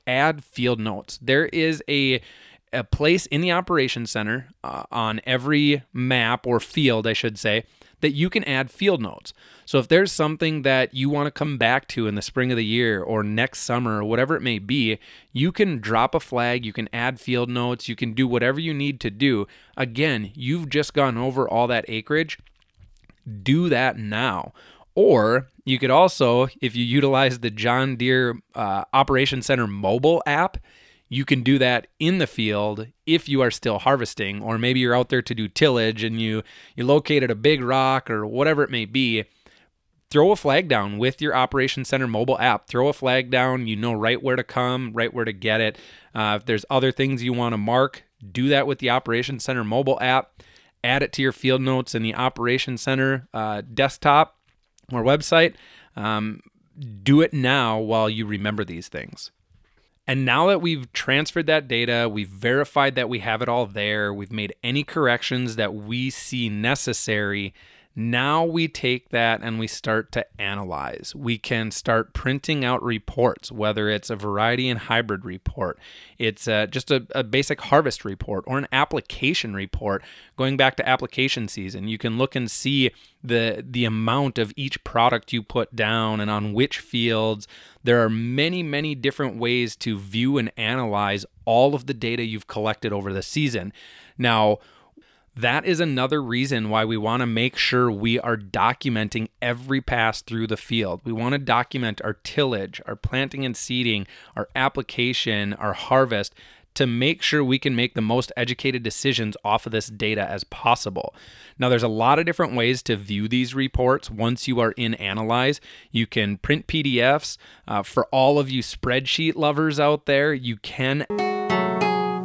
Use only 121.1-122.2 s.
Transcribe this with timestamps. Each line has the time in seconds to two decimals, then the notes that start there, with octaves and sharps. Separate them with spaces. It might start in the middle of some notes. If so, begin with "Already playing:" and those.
Already playing: F#3 G#3
121.18 F#4
121.50 F#3 A3
121.81 G#4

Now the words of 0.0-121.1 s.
add field notes. There is a a place in the operations center uh, on every map or field, I should say, that you can add field notes. So if there's something that you want to come back to in the spring of the year or next summer or whatever it may be, you can drop a flag, you can add field notes, you can do whatever you need to do. Again, you've just gone over all that acreage. Do that now. Or you could also, if you utilize the John Deere uh, Operation Center mobile app, you can do that in the field if you are still harvesting or maybe you're out there to do tillage and you you located a big rock or whatever it may be. Throw a flag down with your operation center mobile app. Throw a flag down. You know right where to come right where to get it. Uh, if there's other things you want to mark do that with the operation center mobile app. Add it to your field notes in the operation center uh, desktop or website. Um, do it now while you remember these things and now that we've transferred that data, we've verified that we have it all there, we've made any corrections that we see necessary, now we take that and we start to analyze. We can start printing out reports, whether it's a variety and hybrid report, it's just a, a, basic harvest report, or an application report. Going back to application season, you can look and see the the amount of each product you put down and on which fields. There are many, many different ways to view and analyze all of the data you've collected over the season. Now, that is another reason why we want to make sure we are documenting every pass through the field. We want to document our tillage, our planting and seeding, our application, our harvest to make sure we can make the most educated decisions off of this data as possible. Now, there's a lot of different ways to view these reports once you are in Analyze. You can print PDFs. Uh, for all of you spreadsheet lovers out there, you can